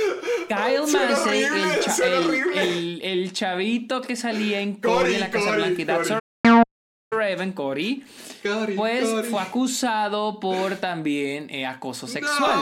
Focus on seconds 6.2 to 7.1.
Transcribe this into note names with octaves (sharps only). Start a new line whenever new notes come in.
A#3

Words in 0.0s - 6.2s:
Kyle Massey, el, chavito que salía en Cory, en la Casa Blanca That's Cory.